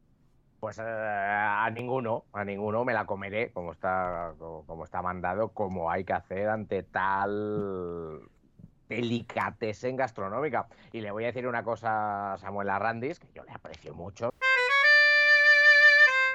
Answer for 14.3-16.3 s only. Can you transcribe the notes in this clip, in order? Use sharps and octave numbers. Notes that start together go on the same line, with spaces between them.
C5
B4
C#5
D5
C5